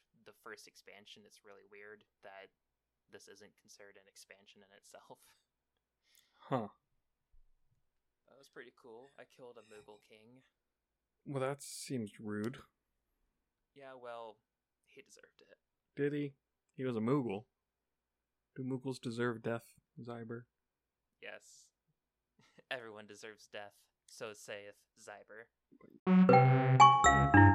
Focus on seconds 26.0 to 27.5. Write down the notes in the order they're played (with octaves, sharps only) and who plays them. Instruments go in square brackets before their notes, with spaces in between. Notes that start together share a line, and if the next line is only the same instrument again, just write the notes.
[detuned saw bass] F#3
[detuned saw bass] C3 [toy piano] B4 G5
[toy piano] G#5 C#6
[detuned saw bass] C#2 [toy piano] F5 E6
[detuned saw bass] G2 [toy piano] D4 E4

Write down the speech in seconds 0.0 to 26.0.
the first expansion it's really weird that this isn't considered an expansion in itself Huh. that was pretty cool i killed a moogle king Well, that seems rude. yeah well he deserved it Did he? He was a Moogle. Do Moogles deserve death, Zyber? yes everyone deserves death so saith zyber